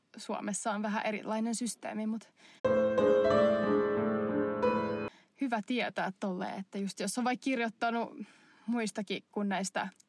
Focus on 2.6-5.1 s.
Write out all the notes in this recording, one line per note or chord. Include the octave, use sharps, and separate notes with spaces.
A2 C5
G#3 D4 C5
E5
A2 D5
G#3 D4
A2
G#3 D4
A2 B4